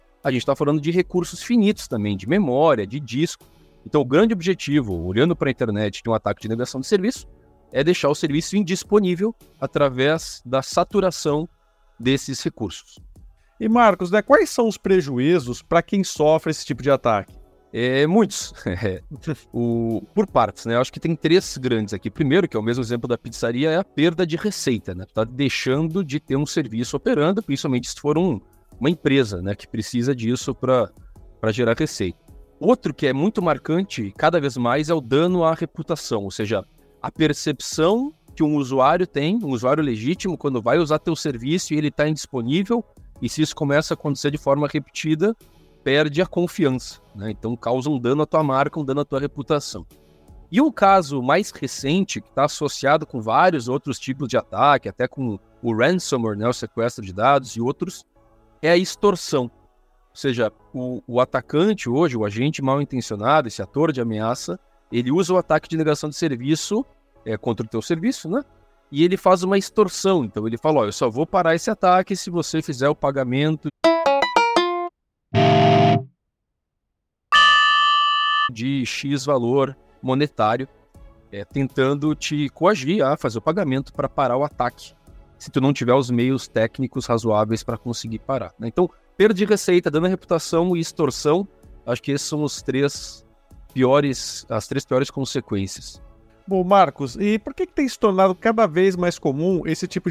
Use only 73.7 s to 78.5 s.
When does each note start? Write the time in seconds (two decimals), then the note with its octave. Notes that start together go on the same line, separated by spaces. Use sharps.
73.84 E4
74.06 C#4
74.22 B5
74.36 A#4
74.56 F4
75.35 A2 C3 D#3 F5
77.32 D6 D#6 A6 F#7 G7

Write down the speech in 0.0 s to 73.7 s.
a gente está falando de recursos finitos também, de memória, de disco. Então o grande objetivo, olhando para a internet de um ataque de negação de serviço, é deixar o serviço indisponível através da saturação desses recursos. E Marcos, né, quais são os prejuízos para quem sofre esse tipo de ataque? É, muitos. o, por partes, né? Eu acho que tem três grandes aqui. Primeiro, que é o mesmo exemplo da pizzaria, é a perda de receita, né? Tá deixando de ter um serviço operando, principalmente se for um, uma empresa, né, que precisa disso para gerar receita. Outro que é muito marcante, cada vez mais, é o dano à reputação, ou seja, a percepção que um usuário tem, um usuário legítimo, quando vai usar teu serviço e ele está indisponível, e se isso começa a acontecer de forma repetida, perde a confiança. Né? Então causa um dano à tua marca, um dano à tua reputação. E um caso mais recente, que está associado com vários outros tipos de ataque, até com o ransomware, né, o sequestro de dados e outros, é a extorsão. Ou seja, o, o atacante hoje, o agente mal intencionado, esse ator de ameaça, ele usa o ataque de negação de serviço é, contra o teu serviço, né? E ele faz uma extorsão. Então ele fala: ó, eu só vou parar esse ataque se você fizer o pagamento